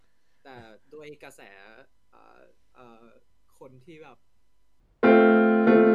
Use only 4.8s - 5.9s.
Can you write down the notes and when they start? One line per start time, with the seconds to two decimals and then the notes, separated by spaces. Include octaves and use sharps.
5.03 A3 C4 F4
5.66 A3 C4 F4